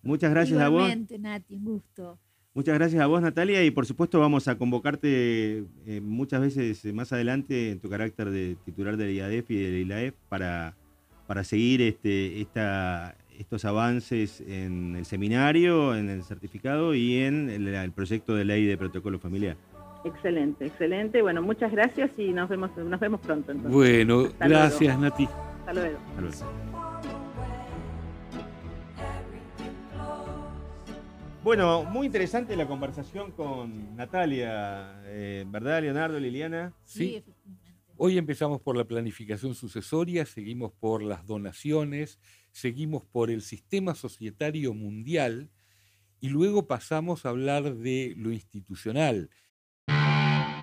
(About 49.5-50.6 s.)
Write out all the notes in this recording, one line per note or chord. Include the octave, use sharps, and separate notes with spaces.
D2